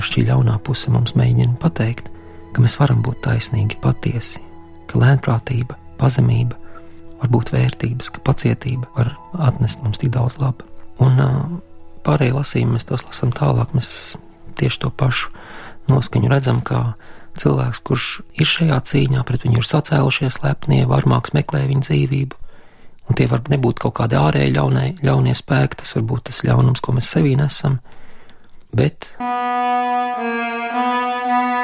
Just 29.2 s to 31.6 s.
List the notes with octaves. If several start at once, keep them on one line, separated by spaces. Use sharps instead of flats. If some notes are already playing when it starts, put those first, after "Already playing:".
Already playing: B3
A#3
B3
B3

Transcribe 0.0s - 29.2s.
šī ļaunā puse mums mēģina pateikt, ka mēs varam būt taisnīgi, patiesi, ka lēnprātība, pazemība var būt vērtības, ka pacietība var atnest mums tik daudz laba. Un pārējie lasījumi mēs tos lasām tālāk, mēs tieši to pašu noskaņu redzam, kā cilvēks, kurš ir šajā cīņā, pret viņu ir sacēlušies lepnie, varmāks meklē viņa dzīvību. Un tie var nebūt kaut kādi ārēji ļaunie, ļaunie spēki, tas var būt tas ļaunums, ko mēs sevī nesam. Bet